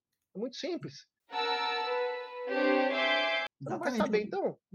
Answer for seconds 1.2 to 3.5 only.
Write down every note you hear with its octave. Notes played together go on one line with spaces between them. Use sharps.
A#4 F#5 A5 E6
B4
C4 D4 G4 C5 C#5
E5 G#5 C6 D6 E6 G6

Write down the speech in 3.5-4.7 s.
Você não vai saber, então.